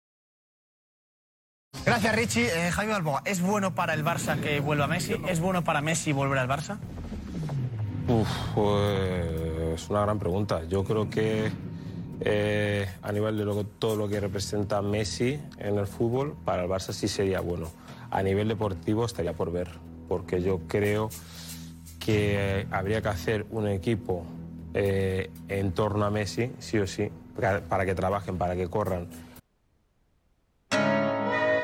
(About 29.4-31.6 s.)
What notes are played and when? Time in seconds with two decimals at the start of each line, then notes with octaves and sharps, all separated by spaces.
30.72 A2 D3 G#3 C#4 D#4
31.28 B4 D#5